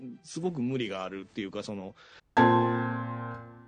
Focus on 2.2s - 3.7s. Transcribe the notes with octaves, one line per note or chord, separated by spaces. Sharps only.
A#2 C4 A5 G#6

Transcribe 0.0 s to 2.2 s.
すごく無理があるっていうか、その、